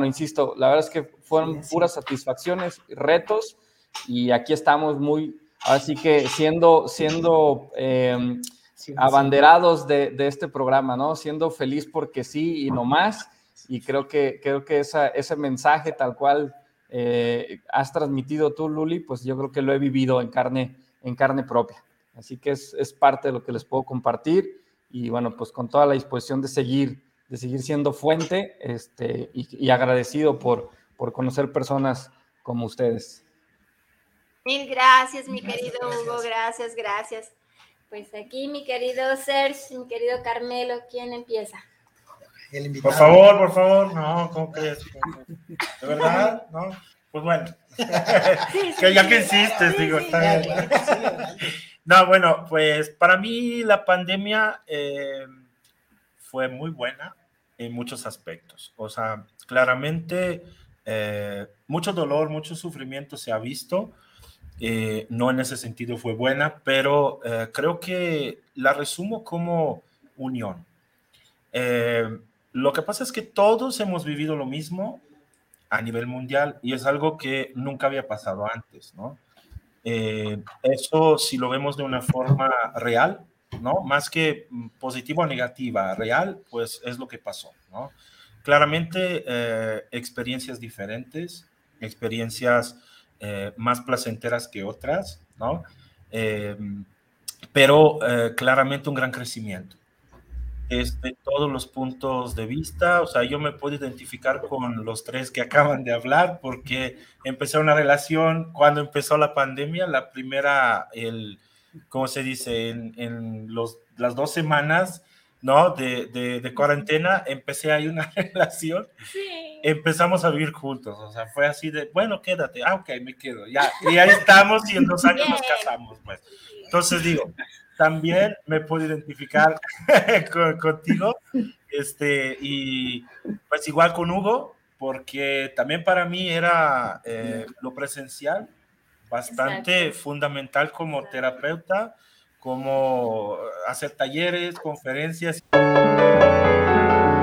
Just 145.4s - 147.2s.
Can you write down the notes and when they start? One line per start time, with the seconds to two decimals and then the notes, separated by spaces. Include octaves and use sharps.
145.53 D3 A4 C#5
145.75 A4 C#5
145.83 G#3
145.98 B4 D5
146.14 F2
146.21 A4 C#5
146.44 F2 G#4 B4
146.67 F#4 A4
146.74 G#3
146.89 F#4 A4
147.04 D3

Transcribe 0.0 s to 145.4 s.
insisto, la verdad es que fueron puras satisfacciones, retos, y aquí estamos muy, así que siendo, siendo em, abanderados de, de, este programa, ¿no? Siendo feliz porque sí y no más. Y creo que, creo que esa, ese mensaje tal cual eh, has transmitido tú, Luli, pues yo creo que lo he vivido en carne, en carne propia. Así que es, es parte de lo que les puedo compartir y bueno, pues con toda la disposición de seguir de seguir siendo fuente este, y, agradecido por, por conocer personas como ustedes. Mil gracias, mi querido Hugo, gracias, gracias. Pues aquí mi querido Serge, mi querido Carmelo, ¿quién empieza? por favor, por favor, no, ¿cómo crees? ¿De verdad? ¿No? Pues bueno. que ya que insistes, digo, está bien. No, bueno, pues para mí la pandemia eh, fue muy buena en muchos aspectos. O sea, claramente eh, mucho dolor, mucho sufrimiento se ha visto. Eh, no en ese sentido fue buena, pero creo que la resumo como unión. lo que pasa es que todos hemos vivido lo mismo a nivel mundial y es algo que nunca había pasado antes, ¿no? eso, si lo vemos de una forma real, ¿no? Más que positiva o negativa, real, pues es lo que pasó, ¿no? Claramente eh, experiencias diferentes, experiencias eh, más placenteras que otras, ¿no? Pero eh, claramente un gran crecimiento. Desde todos los puntos de vista, o sea, yo me puedo identificar con los tres que acaban de hablar porque empecé una relación cuando empezó la pandemia, la primera, el, ¿cómo se dice? En, los, las dos semanas, ¿no? De, de, cuarentena, empecé ahí una relación. Empezamos a vivir juntos, o sea, fue así de, bueno, quédate, ah, ok, me quedo, ya, y ahí estamos y en dos años nos casamos, pues. Entonces digo, también me puedo identificar contigo, este, y pues igual con Hugo, porque también para mí era eh, lo presencial, bastante fundamental como terapeuta, como hacer talleres, conferencias